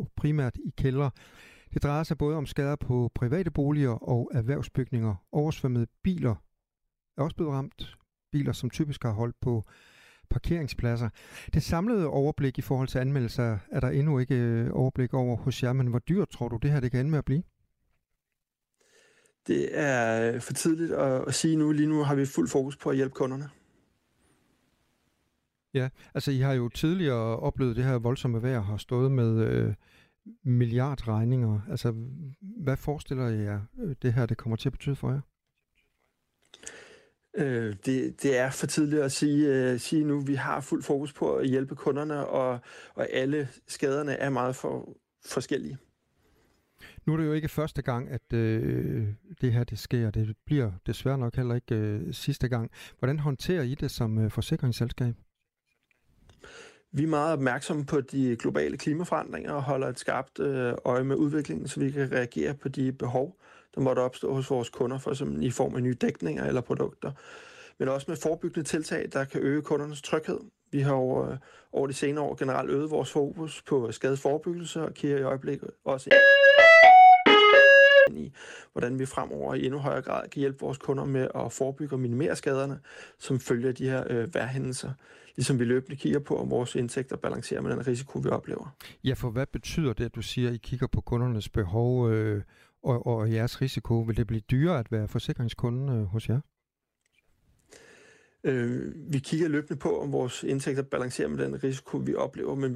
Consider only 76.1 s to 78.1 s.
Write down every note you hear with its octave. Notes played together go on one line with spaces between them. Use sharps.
C#5
E5
F#5
G#4
C#5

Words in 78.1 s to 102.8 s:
ind i, hvordan vi fremover i endnu højere grad kan hjælpe vores kunder med at forebygge og minimere skaderne, som følger de her øh, værhændelser. Ligesom vi løbende kigger på, om vores indtægter balancerer med den risiko, vi oplever. Ja, for hvad betyder det, at du siger, at I kigger på kundernes behov øh, og, og jeres risiko? Vil det blive dyrere at være forsikringskunde øh, hos jer? Øh, vi kigger løbende på, om vores indtægter balancerer med den risiko, vi oplever, men